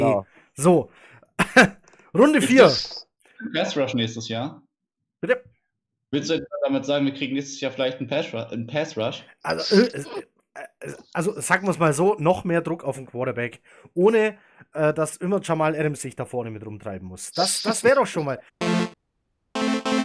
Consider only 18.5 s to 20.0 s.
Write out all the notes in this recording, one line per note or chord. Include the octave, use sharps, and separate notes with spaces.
F3 A3
A3 C4
A3 C4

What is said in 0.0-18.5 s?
Genau. So, Runde 4. Pass Rush nächstes Jahr. Bitte? Willst du damit sagen, wir kriegen nächstes Jahr vielleicht einen Pass, einen Pass Rush? Also, äh, äh, also sagen wir es mal so, noch mehr Druck auf den Quarterback, ohne äh, dass immer Jamal Adams sich da vorne mit rumtreiben muss. Das, das wäre doch schon mal.